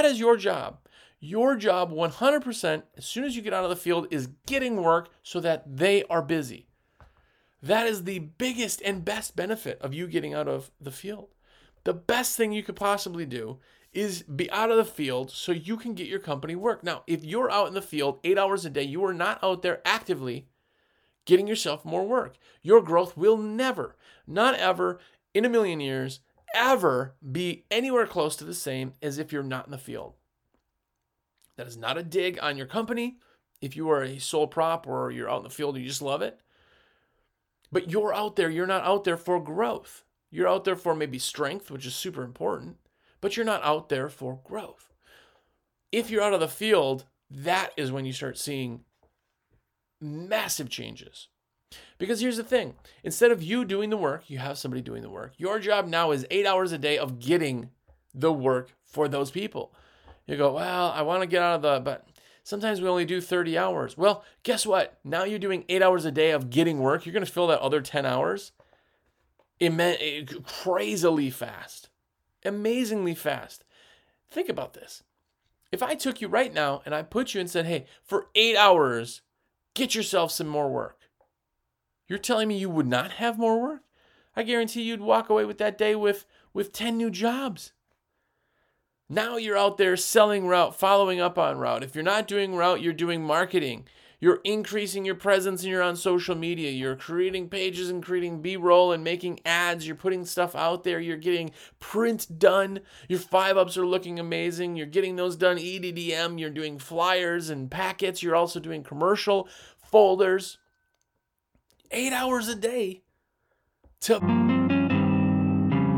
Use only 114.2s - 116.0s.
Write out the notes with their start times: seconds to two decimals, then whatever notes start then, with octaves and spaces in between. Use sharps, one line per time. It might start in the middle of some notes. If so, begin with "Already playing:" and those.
Already playing: G2 F3
114.29 A#3
114.49 C4
114.70 C#4
114.90 G2 D#3 G3 C4
115.72 F2 C#3 G3